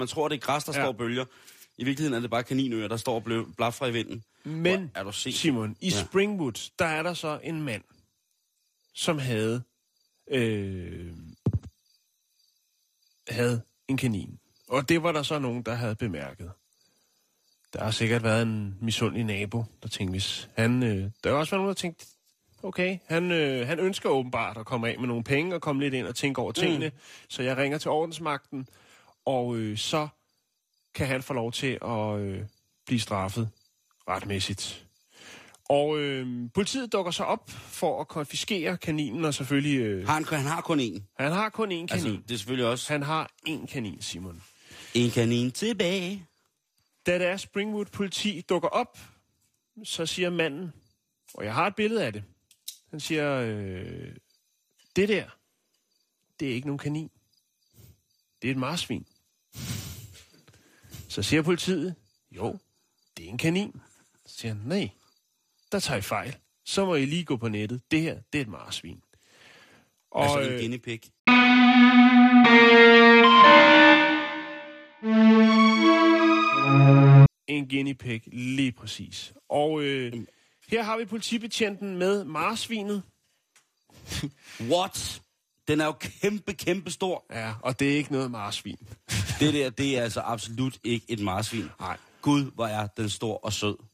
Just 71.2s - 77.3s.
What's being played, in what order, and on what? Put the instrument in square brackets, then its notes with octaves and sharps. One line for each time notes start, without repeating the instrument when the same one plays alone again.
[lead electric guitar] B3
A#3 A#4
A3 C6
D#4 D5
[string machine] A3
C#6
E4
D#6
C#3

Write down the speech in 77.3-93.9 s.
en guinea pig, lige præcis. Og øh, her har vi politibetjenten med marsvinet. What? Den er jo kæmpe, kæmpe stor. Ja, og det er ikke noget marsvin. Det der, det er altså absolut ikke et marsvin. Nej. Gud, hvor er den stor og sød.